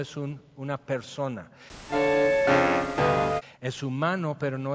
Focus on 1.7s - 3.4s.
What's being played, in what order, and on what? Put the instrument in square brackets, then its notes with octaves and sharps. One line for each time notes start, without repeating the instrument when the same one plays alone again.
[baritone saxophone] D3 [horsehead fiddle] C#5 A5 [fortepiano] F5
[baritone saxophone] F2 [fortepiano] C#3 D4
[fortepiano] D2 D3 B3 [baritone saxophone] G2 [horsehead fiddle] D#5 F5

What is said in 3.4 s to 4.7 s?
Es humano, pero no